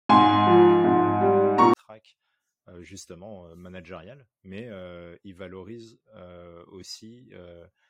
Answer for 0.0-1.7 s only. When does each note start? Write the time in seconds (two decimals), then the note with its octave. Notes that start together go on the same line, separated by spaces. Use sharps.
0.09 G#2 G#5 C6
0.47 F3
0.84 G#2
1.21 G3
1.58 A#2 A#5 C#6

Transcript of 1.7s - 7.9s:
track justement euh, managériale, mais euh, il valorise euh, aussi euh,